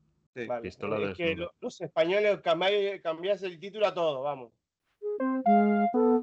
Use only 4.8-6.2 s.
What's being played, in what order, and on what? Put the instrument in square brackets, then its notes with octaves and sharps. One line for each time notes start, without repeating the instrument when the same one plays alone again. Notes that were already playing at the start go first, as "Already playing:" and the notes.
[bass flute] G#4
[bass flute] C4 [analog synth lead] C5
[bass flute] G#3 [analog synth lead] F5
[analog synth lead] B3 [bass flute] A4